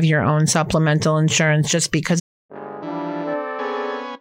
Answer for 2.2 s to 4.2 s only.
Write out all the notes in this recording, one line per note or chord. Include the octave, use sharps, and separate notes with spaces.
G1 G#3
E3 F3 G3 D4
C4 A4 D5
B3 C#4 G#4 G#5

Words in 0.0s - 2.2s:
of your own supplemental insurance just because